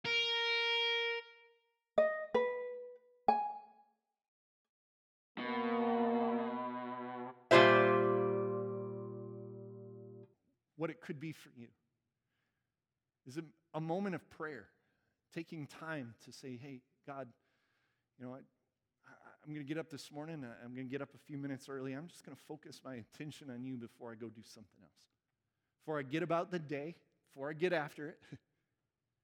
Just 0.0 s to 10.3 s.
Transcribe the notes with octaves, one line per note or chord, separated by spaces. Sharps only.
A#4
D#5
B4
G#5
B2 A#3
A#2 G3 F4 C5 E5